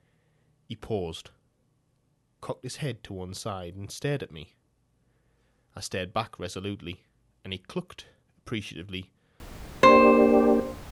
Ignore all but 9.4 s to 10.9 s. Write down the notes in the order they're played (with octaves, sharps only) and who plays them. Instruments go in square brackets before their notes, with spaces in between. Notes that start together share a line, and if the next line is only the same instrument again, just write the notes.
[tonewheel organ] A#3 D4 G4 [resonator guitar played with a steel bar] C5